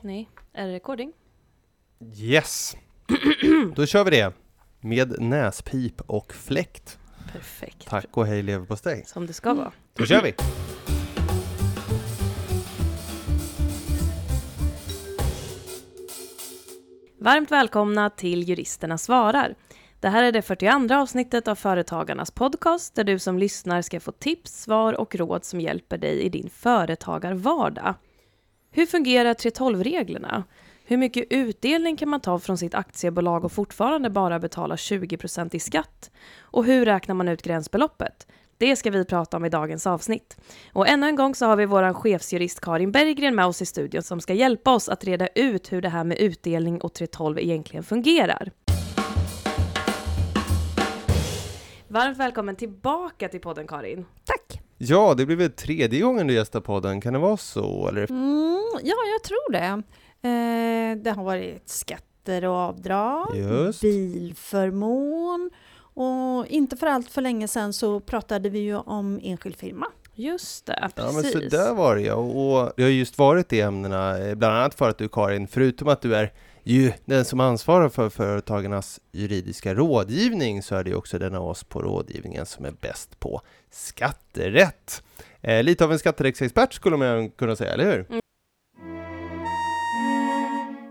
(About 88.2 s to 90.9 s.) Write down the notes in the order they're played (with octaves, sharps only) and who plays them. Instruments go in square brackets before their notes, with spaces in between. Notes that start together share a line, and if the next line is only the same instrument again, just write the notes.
[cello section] F2 E4
[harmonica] A#5
[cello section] A#3 C#4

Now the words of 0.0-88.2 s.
Nej, är det recording? Yes! Då kör vi det! Med näspip och fläkt. Perfekt. Tack och hej leverpastej. Som det ska vara. Då kör vi! Varmt välkomna till Juristerna svarar. Det här är det 42 avsnittet av Företagarnas podcast där du som lyssnar ska få tips, svar och råd som hjälper dig i din företagarvardag. Hur fungerar 3.12-reglerna? Hur mycket utdelning kan man ta från sitt aktiebolag och fortfarande bara betala 20% i skatt? Och hur räknar man ut gränsbeloppet? Det ska vi prata om i dagens avsnitt. Och ännu en gång så har vi vår chefsjurist Karin Berggren med oss i studion som ska hjälpa oss att reda ut hur det här med utdelning och 3.12 egentligen fungerar. Varmt välkommen tillbaka till podden Karin. Tack! Ja, det blir väl tredje gången du gästar podden, kan det vara så? Eller? Mm, ja, jag tror det. Eh, det har varit skatter och avdrag, Just. bilförmån och inte för allt för länge sedan så pratade vi ju om enskild firma. Just det, Ja, men precis. så där var det ja. Och det har just varit de ämnena, eh, bland annat för att du Karin, förutom att du är ju den som ansvarar för företagarnas juridiska rådgivning, så är det ju också den av oss på rådgivningen som är bäst på skatterätt. Eh, lite av en skatterättsexpert skulle man kunna säga, eller hur?